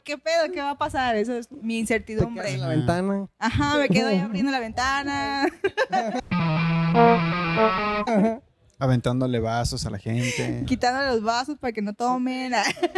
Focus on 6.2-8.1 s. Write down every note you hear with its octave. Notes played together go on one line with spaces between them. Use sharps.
F3
E3
D#3
E3
E3 A#3
F3
E3
F3
E3
F#3 A3
G#3